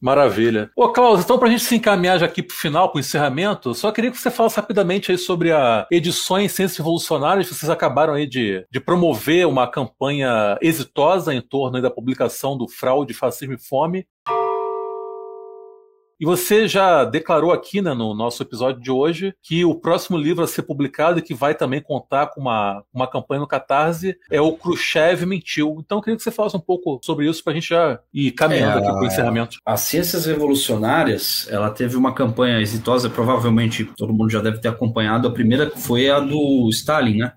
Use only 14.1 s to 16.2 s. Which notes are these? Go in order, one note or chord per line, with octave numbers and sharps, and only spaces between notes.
G4 A4 F5 A#5 B5 D6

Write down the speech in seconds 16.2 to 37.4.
E você já declarou aqui né, no nosso episódio de hoje que o próximo livro a ser publicado e que vai também contar com uma, uma campanha no Catarse é o Khrushchev Mentiu. Então eu queria que você falasse um pouco sobre isso para a gente já ir caminhando é, aqui para o encerramento. As Ciências Revolucionárias, ela teve uma campanha exitosa, provavelmente todo mundo já deve ter acompanhado. A primeira foi a do Stalin, né?